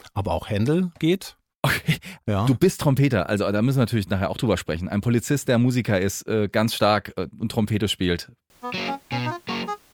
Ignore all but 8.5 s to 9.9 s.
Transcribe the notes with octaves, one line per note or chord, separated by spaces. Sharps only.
B3
F#3 A#3
C#4
B2 C#4
D#4
F4
F#3 A#3 F#4
G#4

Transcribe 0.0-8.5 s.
Aber auch Händel geht. Okay. Ja. Du bist Trompeter, also da müssen wir natürlich nachher auch drüber sprechen. Ein Polizist, der Musiker ist, äh, ganz stark äh, und Trompete spielt.